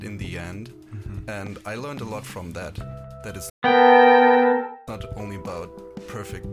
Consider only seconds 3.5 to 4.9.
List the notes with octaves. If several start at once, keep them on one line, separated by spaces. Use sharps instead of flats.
B3 A4 A#4 G5 A5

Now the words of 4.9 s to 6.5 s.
not only about perfect